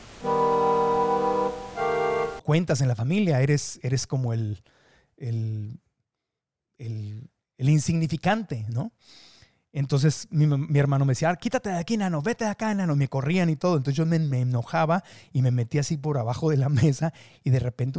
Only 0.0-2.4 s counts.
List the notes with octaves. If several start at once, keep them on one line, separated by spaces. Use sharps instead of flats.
D#3 G3 B3
D#3 A3 G4 F5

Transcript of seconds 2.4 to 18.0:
cuentas en la familia, eres, eres como el, el, el insignificante, ¿no? Entonces mi, hermano me decía, ah, quítate de aquí, nano, vete de acá, nano. Me corrían y todo. Entonces yo me, enojaba y me metí así por abajo de la mesa y de repente